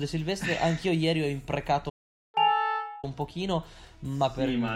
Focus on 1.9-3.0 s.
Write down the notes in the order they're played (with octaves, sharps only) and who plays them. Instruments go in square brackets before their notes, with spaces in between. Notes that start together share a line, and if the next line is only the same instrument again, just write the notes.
[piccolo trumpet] A4 [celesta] G#5 A5 F7